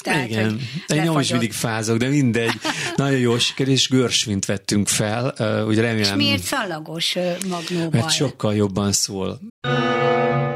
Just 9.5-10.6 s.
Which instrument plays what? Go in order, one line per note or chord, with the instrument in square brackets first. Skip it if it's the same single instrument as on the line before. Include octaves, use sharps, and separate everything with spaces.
[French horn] A#2 [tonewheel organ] C#3 B4 D#6 [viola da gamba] B3